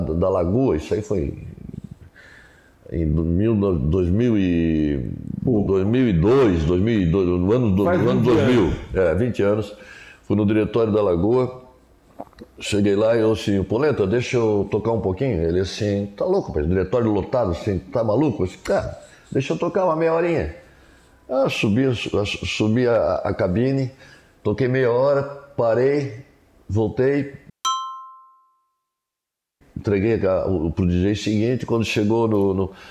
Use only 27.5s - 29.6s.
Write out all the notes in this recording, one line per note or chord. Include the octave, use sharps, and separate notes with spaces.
C6 E6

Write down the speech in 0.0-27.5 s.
da, da Lagoa, isso aí foi em mil, no- 2000 e, 2002, 2002, no ano, no ano 20 2000, anos. é, 20 anos. Fui no diretório da Lagoa, cheguei lá e eu assim, Polenta, deixa eu tocar um pouquinho. Ele assim, tá louco, pai, diretório lotado, assim, tá maluco? Eu disse, cara, deixa eu tocar uma meia horinha. Ah, subi, su- subi a, a cabine, toquei meia hora, parei, voltei,